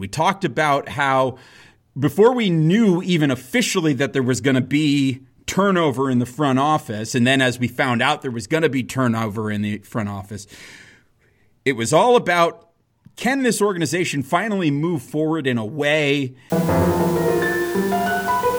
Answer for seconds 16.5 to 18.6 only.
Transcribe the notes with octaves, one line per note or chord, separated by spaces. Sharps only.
E3
F2
F4
E3
A#4
F4
A6
G3
F5
F#6
B5
B4